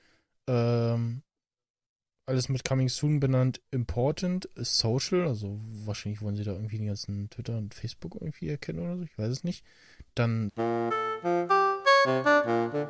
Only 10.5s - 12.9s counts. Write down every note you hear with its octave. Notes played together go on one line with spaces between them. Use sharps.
A#2
A4
F3
G4
C#5
C3
D4
A#2
D3